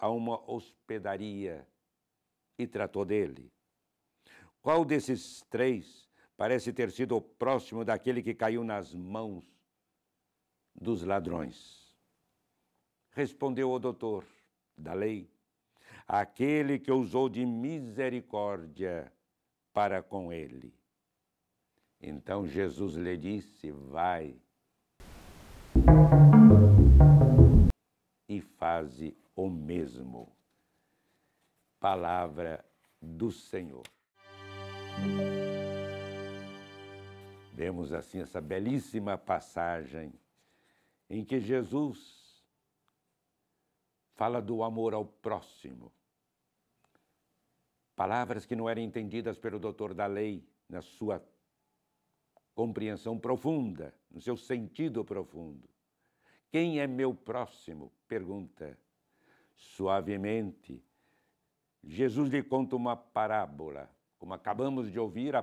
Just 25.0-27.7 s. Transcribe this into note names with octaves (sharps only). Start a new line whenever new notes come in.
B1
D#3
D3
A3
G2
C2
D3
B2
D#2
E1